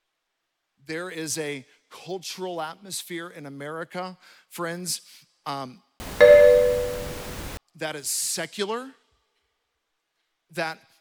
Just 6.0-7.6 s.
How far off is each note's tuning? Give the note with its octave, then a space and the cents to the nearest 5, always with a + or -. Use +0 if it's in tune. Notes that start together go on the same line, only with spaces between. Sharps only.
B4 +0 D5 +0